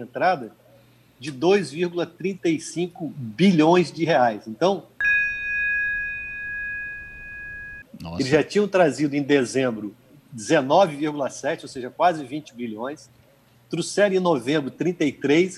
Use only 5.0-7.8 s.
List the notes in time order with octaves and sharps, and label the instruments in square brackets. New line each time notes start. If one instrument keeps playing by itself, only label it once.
[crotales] G#6 D#7